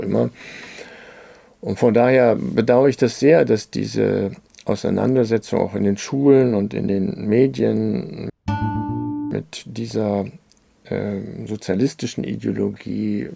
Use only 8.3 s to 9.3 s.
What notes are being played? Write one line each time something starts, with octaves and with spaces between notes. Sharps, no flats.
G#2 D4
A2
A2
A#2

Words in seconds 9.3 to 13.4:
mit dieser äh, sozialistischen Ideologie